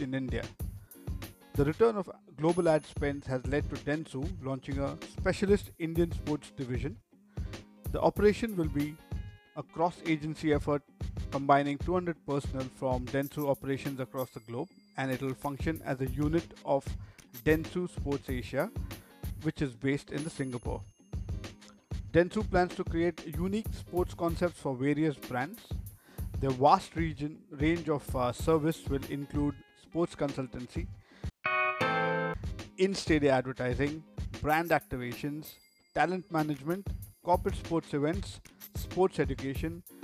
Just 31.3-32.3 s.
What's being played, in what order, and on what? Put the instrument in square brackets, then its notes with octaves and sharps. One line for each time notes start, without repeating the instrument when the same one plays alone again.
[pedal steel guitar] F#4 D#5
[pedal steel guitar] E3 A4 C5 [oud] C4